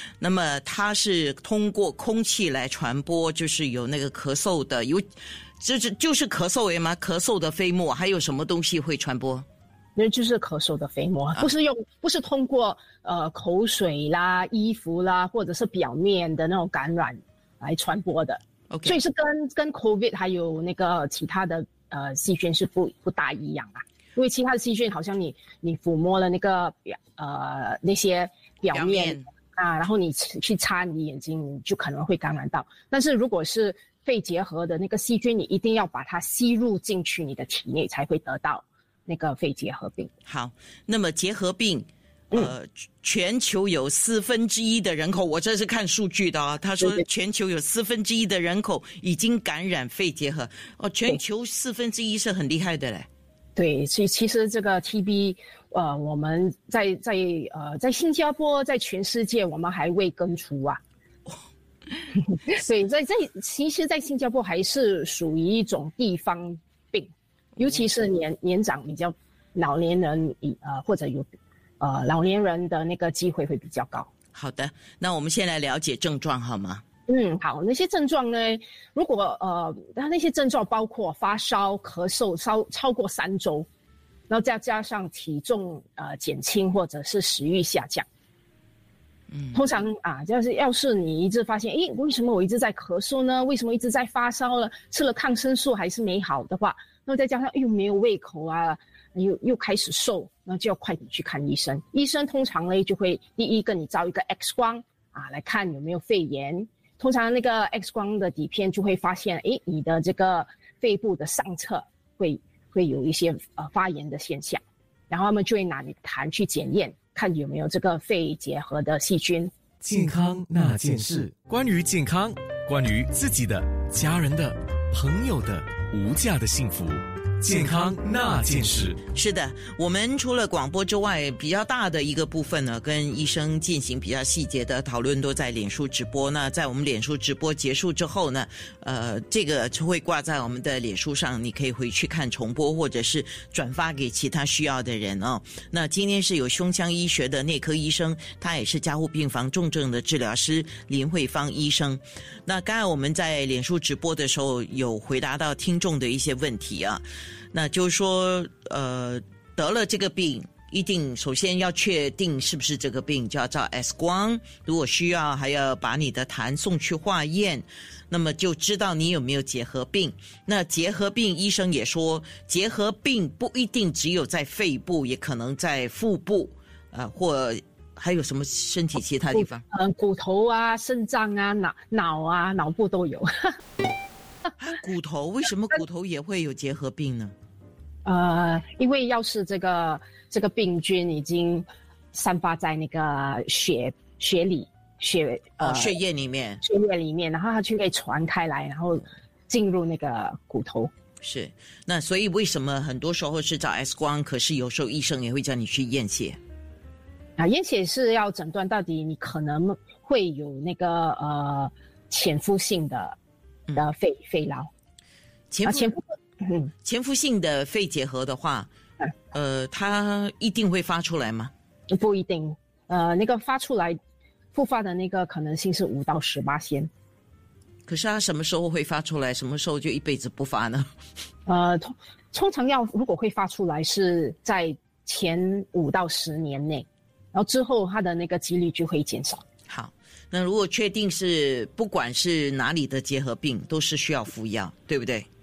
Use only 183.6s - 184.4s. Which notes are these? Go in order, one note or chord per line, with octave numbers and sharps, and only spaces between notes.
G4
F#5
G5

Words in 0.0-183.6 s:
那么它是通过空气来传播，就是有那个咳嗽的，有，就是就是咳嗽诶吗？咳嗽的飞沫，还有什么东西会传播？那就是咳嗽的飞沫，不是用，不是通过呃口水啦、衣服啦，或者是表面的那种感染来传播的。OK，所以是跟 跟 COVID 还有那个其他的呃细菌是不不大一样啊。因为其他的细菌，好像你你抚摸了那个表呃那些表面啊，然后你去擦你眼睛，你就可能会感染到。但是如果是肺结核的那个细菌，你一定要把它吸入进去你的体内，才会得到那个肺结核病。好，那么结核病，呃，全球有四分之一的人口，我这是看数据的啊。他说全球有四分之一的人口已经感染肺结核，哦，全球四分之一是很厉害的嘞。对，其其实这个 TB，呃，我们在在呃在新加坡，在全世界，我们还未根除啊。所以在在其实，在新加坡还是属于一种地方病，尤其是年年长比较老年人，呃或者有呃老年人的那个机会会比较高。好的，那我们先来了解症状好吗？嗯，好，那些症状呢？如果呃，那那些症状包括发烧、咳嗽，超超过三周，然后再加上体重呃减轻或者是食欲下降。嗯，通常啊，就是要是你一直发现，诶，为什么我一直在咳嗽呢？为什么一直在发烧了？吃了抗生素还是没好的话，那再加上又没有胃口啊，又又开始瘦，那就要快点去看医生。医生通常呢就会第一跟你照一个 X 光啊，来看有没有肺炎。通常那个 X 光的底片就会发现，哎，你的这个 肺部的上侧会会有一些呃发炎的现象，然后他们就会拿你痰去检验，看有没有这个肺结核的细菌。健康那件事，关于健康，关于自己的、家人的、朋友的无价的幸福。健康那件事是的，我们除了广播之外，比较大的一个部分呢，跟医生进行比较细节的讨论，都在脸书直播。那在我们脸书直播结束之后呢，呃，这个就会挂在我们的脸书上，你可以回去看重播，或者是转发给其他需要的人哦。那今天是有胸腔医学的内科医生，他也是加护病房重症的治疗师林慧芳医生。那刚才我们在脸书直播的时候，有回答到听众的一些问题啊。那就是说，呃，得了这个病，一定首先要确定是不是这个病，就要照 X 光。如果需要，还要把你的痰送去化验，那么就知道你有没有结核病。那结核病，医生也说，结核病不一定只有在肺部，也可能在腹部，呃，或还有什么身体其他地方？嗯，骨头啊，肾脏啊，脑脑啊，脑部都有。